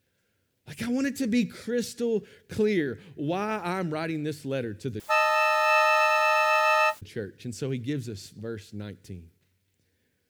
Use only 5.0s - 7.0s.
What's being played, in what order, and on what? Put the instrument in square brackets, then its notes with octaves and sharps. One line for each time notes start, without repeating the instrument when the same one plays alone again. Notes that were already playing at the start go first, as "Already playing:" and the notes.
[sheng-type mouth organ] D#5 A5 E6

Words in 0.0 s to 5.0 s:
Like, I want it to be crystal clear why I'm writing this letter to the